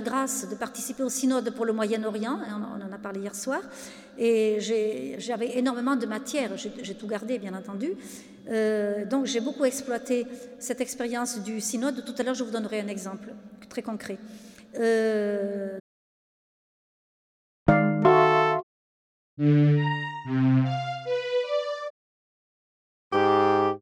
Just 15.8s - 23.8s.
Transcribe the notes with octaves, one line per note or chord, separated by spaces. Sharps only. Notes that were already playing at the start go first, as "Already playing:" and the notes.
D#3 G#3 D5 F5
F#4 A4 E5 F5 C6
D3
A#5
C3
F5
B4
D5
G#2 G4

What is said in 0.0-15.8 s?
grâce de participer au synode pour le Moyen-Orient, on, en a parlé hier soir, et j'avais énormément de matière, j'ai tout gardé bien entendu. Euh, donc j'ai beaucoup exploité cette expérience du synode. Tout à l'heure, je vous donnerai un exemple très concret. Euh,